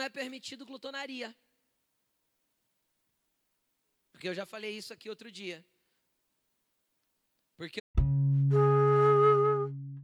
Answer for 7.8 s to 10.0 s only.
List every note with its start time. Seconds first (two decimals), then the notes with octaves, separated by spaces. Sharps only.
7.97 C#3
8.52 G#4